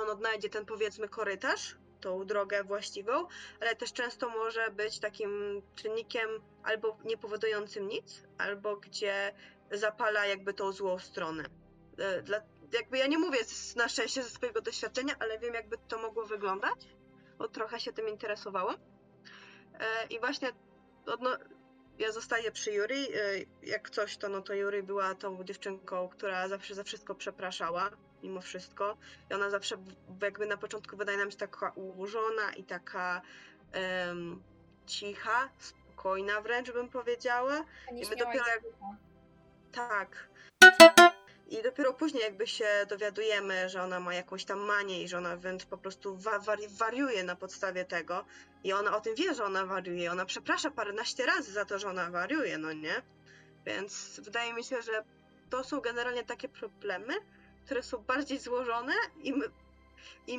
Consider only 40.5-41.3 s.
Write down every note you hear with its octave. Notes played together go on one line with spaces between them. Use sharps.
F#4
E4
F4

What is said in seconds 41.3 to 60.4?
I dopiero później jakby się dowiadujemy, że ona ma jakąś tam manię i że ona wręcz po prostu wa- wari- wariuje na podstawie tego. I ona o tym wie, że ona wariuje. Ona przeprasza paręnaście razy za to, że ona wariuje, no nie? Więc wydaje mi się, że to są generalnie takie problemy, które są bardziej złożone i my, i